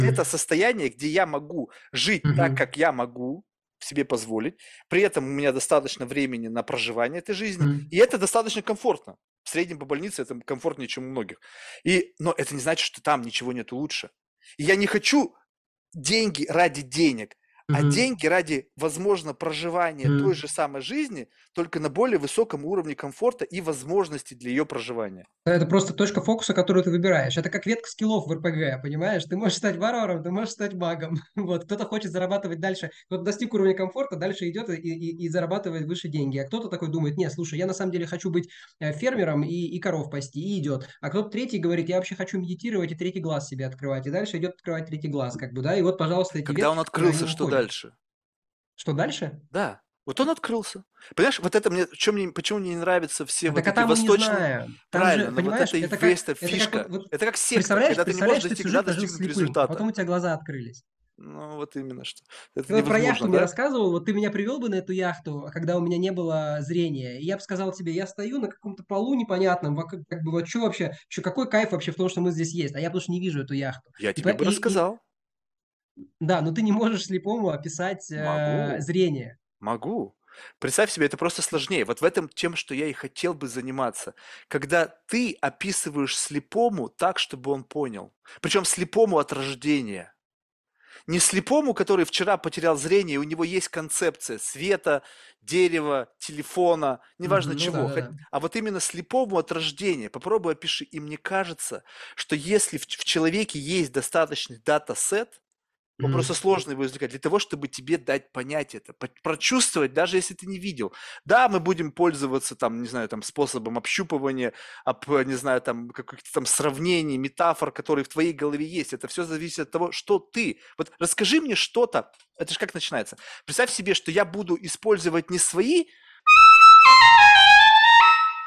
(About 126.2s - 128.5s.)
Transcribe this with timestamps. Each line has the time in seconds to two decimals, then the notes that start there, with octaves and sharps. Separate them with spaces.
126.26 D#6
126.36 E6
126.60 E6
126.85 C6
127.01 A#5
127.17 G#5
127.35 G5
127.46 G#5
127.59 A5
127.72 A5
127.83 A#5
128.00 E6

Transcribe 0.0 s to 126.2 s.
это состояние, где я могу жить так, Мгм. как я могу себе позволить, при этом у меня достаточно времени на проживание этой жизни, Мгм. и это достаточно комфортно. В среднем по больнице это комфортнее, чем у многих. И, но это не значит, что там ничего нет лучше. И я не хочу деньги ради денег, а деньги ради, возможно, проживания той же самой жизни, только на более высоком уровне комфорта и возможностей для ее проживания. Это просто точка фокуса, которую ты выбираешь. Это как ветка скиллов в РПГ, понимаешь? Ты можешь стать варваром, ты можешь стать магом. Вот. Кто-то хочет зарабатывать дальше, кто-то достиг уровня комфорта, дальше идет и, и, и зарабатывает выше деньги. А кто-то такой думает, нет, слушай, я на самом деле хочу быть э, фермером и, и коров пасти, и идет. А кто-то третий говорит, я вообще хочу медитировать и третий глаз себе открывать. И дальше идет открывать третий глаз, как бы, да, и вот, пожалуйста, эти Когда он ветки, которые открылся, что уходят. Дальше? Что дальше? Да, вот он открылся. Понимаешь, вот это мне, чем мне, почему мне не нравятся все А вот так а эти не восточные... Правильно, же, но вот это и это как, весь эта это как фишка. вот, Это как секта, Представляешь, когда ты не можешь ты достиг- прожил достигнуть а результата. потом у тебя глаза открылись. Ну, вот именно что. Это Ты вот про яхту мне да? рассказывал, вот ты меня привел бы на эту яхту, а когда у меня не было зрения, и я бы сказал тебе, я стою на каком-то полу непонятном, как бы вот что вообще, что, какой кайф вообще в том, что мы здесь есть, а я потому что не вижу эту яхту. Я И, тебе по- бы и- и- рассказал. Да, но ты не можешь слепому описать э, Могу. зрение. Могу. Представь себе, это просто сложнее. Вот в этом тем, что я и хотел бы заниматься. Когда ты описываешь слепому так, чтобы он понял. Причем слепому от рождения. Не слепому, который вчера потерял зрение, и у него есть концепция света, дерева, телефона, неважно ну чего. да, да, да. А вот именно слепому от рождения. Попробуй опиши. И мне кажется, что если в, в человеке есть достаточный дата-сет, он просто Мгм. сложно его извлекать для того, чтобы тебе дать понять это, прочувствовать, даже если ты не видел. Да, мы будем пользоваться там, не знаю, там способом общупывания, об, не знаю, там каких-то там сравнений, метафор, которые в твоей голове есть. Это все зависит от того, что ты. Вот расскажи мне что-то. Это же как начинается? Представь себе, что я буду использовать не свои